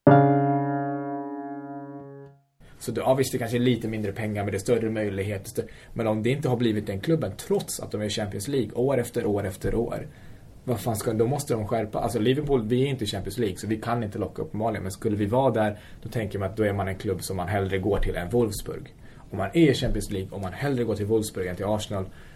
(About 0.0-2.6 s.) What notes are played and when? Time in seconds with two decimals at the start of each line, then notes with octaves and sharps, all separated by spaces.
0.07 C#3 D4 F5